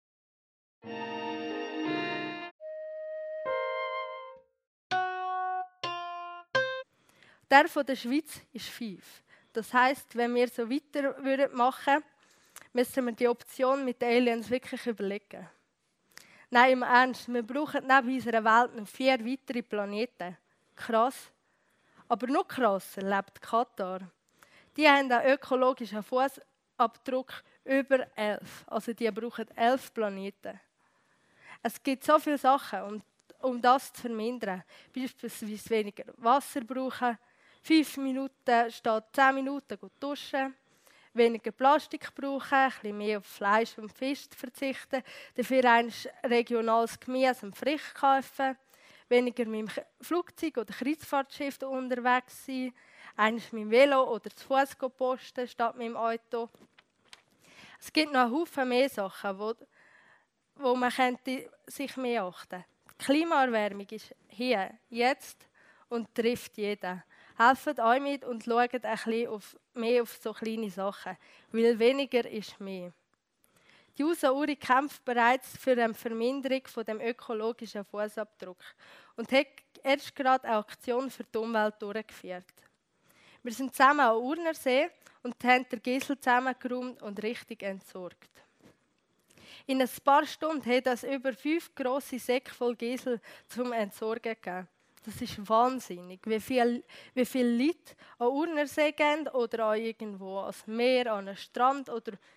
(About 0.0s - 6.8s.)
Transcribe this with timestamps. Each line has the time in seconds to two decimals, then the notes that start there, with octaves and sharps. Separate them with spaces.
0.84 A2 C3 A#3 D#4 A5 A#5 F7
1.50 C4 G#4
1.85 B2 D3 G#3 F4
2.61 D#5
3.46 A#4 C5 C6
4.91 F#4
5.84 F4
6.55 C5